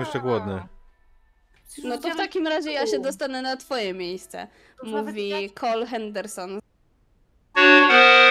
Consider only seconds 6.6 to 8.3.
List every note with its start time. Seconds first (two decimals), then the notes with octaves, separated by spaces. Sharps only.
7.56 D4 F#4 C#5
7.89 B3 A#4 C5 F#5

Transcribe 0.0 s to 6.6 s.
jeszcze głodny. No to w takim razie ja się dostanę na twoje miejsce. Mówi Cole Henderson